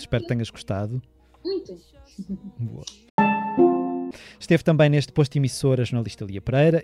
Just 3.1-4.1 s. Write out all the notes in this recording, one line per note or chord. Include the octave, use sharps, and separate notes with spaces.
G#3 A5
C4 F4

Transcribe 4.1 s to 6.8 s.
Esteve também neste posto emissor a jornalista Lia Pereira.